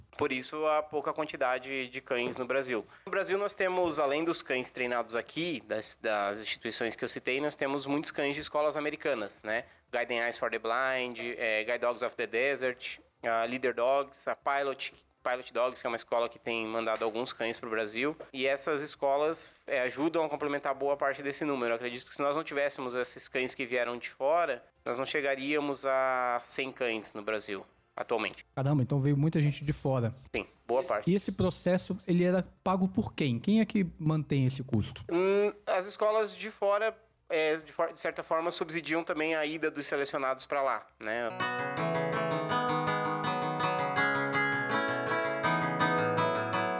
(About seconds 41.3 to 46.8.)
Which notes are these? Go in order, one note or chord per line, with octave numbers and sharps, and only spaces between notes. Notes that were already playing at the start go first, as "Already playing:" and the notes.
Already playing: B2 F#3
B3 F#4
C#3
E3 A3
C#3
E3 A3
D#3
G#3 B3
D#3
G#3 B3
D#3
F#3 B3
D#3
F#3 B3
C#3
G#3 C#4 G#4
C#3
G#3 C#4 G#4
B2
A3 C#4 E4
B2
A3 C#4 E4
C#3
E3 B3 D#4
C#3
E3 B3 D#4
A2
F#3 B3 E4
A2
F#3 B3 E4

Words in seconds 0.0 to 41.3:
Por isso a pouca quantidade de cães no Brasil. No Brasil nós temos, além dos cães treinados aqui, das, das instituições que eu citei, nós temos muitos cães de escolas americanas, né? Guiding Eyes for the Blind, eh, Guide Dogs of the Desert, a Leader Dogs, a Pilot, Pilot Dogs, que é uma escola que tem mandado alguns cães para o Brasil. E essas escolas eh, ajudam a complementar boa parte desse número. Eu acredito que se nós não tivéssemos esses cães que vieram de fora, nós não chegaríamos a 100 cães no Brasil atualmente. Caramba, então veio muita gente de fora. Sim, boa parte. E esse processo, ele era pago por quem? Quem é que mantém esse custo? Hum, as escolas de fora, é, de, de certa forma, subsidiam também a ida dos selecionados para lá, né?